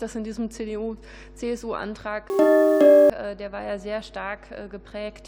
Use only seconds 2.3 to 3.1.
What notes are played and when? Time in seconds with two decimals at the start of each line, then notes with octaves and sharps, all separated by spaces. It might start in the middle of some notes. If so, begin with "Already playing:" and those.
Already playing: G4
2.39 D#4 D#5
2.81 D4 D5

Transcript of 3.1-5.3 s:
äh, der war ja sehr stark äh, geprägt